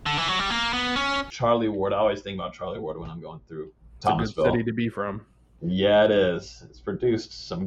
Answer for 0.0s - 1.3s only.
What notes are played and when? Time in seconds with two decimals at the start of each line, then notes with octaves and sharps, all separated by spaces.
0.06 D3
0.17 E3
0.28 F#3
0.39 G3
0.50 A#3
0.73 B3
0.96 C#4